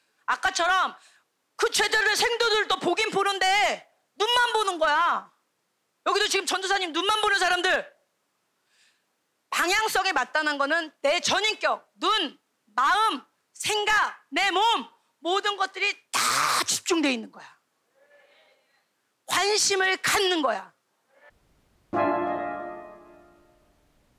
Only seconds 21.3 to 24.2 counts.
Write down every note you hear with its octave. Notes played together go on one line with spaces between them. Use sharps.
D4 F4 D5 E5 G#5
D#5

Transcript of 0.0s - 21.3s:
아까처럼 그 죄들을 생도들도 보긴 보는데 눈만 보는 거야. 여기도 지금 전도사님 눈만 보는 사람들 방향성에 맞다는 거는 내 전인격, 눈, 마음, 생각, 내 몸 모든 것들이 다 집중되어 있는 거야. 관심을 갖는 거야.